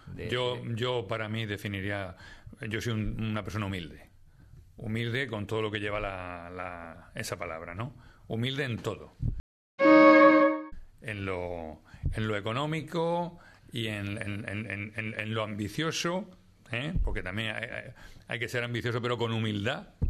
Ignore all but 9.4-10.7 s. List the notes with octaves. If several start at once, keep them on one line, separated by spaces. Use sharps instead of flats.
D#4 C#5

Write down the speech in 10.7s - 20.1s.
en lo, en lo económico y en, en, lo ambicioso, ¿eh? porque también hay, que ser ambicioso, pero con humildad,